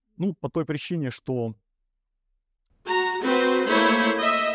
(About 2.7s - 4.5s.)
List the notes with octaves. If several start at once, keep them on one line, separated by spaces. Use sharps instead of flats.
F#4 A#5
C4 F#4 B4 C5
A3 A#3 E4 C5 C#5 B5
D#5 E5